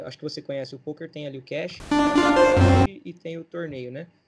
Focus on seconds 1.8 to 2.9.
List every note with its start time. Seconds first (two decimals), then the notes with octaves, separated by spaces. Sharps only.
1.91 D4
2.15 D4 F4
2.36 C5
2.57 F#2 C4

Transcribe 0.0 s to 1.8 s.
acho que você conhece, o poker tem ali o cash